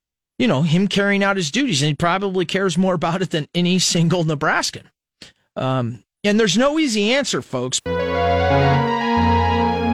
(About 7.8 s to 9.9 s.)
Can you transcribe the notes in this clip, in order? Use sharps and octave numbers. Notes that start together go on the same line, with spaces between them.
F2 B4
C#5
F2
F5
F2 F5
F#5
C#3 G#5
A#5
A#3 B5
A#5
A#3
G#5
F2
F2
A#3